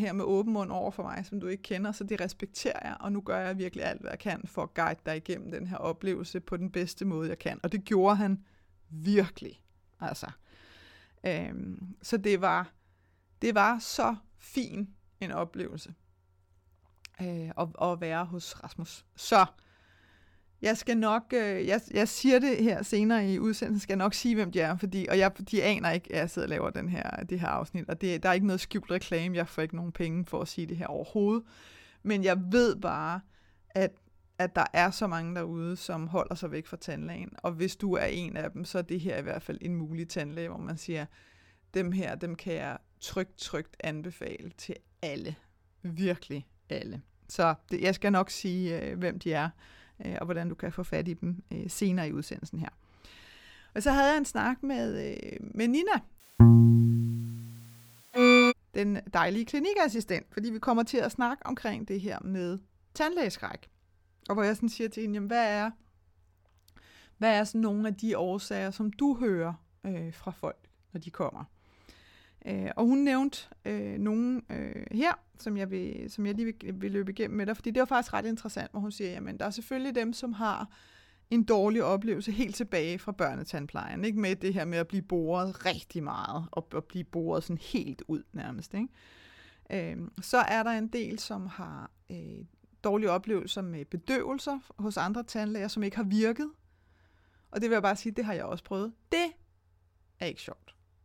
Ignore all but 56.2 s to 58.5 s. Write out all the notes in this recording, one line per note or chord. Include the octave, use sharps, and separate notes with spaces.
A#2
B3 D6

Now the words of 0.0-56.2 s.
her med åben mund over for mig, som du ikke kender, så det respekterer jeg, og nu gør jeg virkelig alt, hvad jeg kan for at guide dig igennem den her oplevelse på den bedste måde, jeg kan. Og det gjorde han virkelig. Altså. Øhm, så det var, det var så fin en oplevelse øh, at, at være hos Rasmus. Så jeg skal nok, øh, jeg, jeg siger det her senere i udsendelsen, skal jeg nok sige, hvem de er, fordi, og jeg, de aner ikke, at jeg sidder og laver den her, det her afsnit, og det, der er ikke noget skjult reklame, jeg får ikke nogen penge for at sige det her overhovedet, men jeg ved bare, at, at der er så mange derude, som holder sig væk fra tandlægen, og hvis du er en af dem, så er det her i hvert fald en mulig tandlæge, hvor man siger, dem her, dem kan jeg trygt, trygt anbefale til alle. Virkelig alle. Så det, jeg skal nok sige, øh, hvem de er øh, og hvordan du kan få fat i dem øh, senere i udsendelsen her. Og så havde jeg en snak med, øh, med Nina,